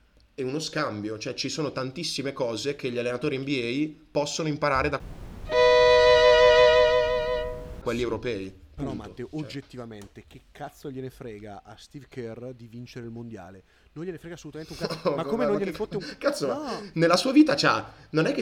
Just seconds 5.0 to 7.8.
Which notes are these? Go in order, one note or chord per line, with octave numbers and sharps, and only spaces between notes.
B4 D#5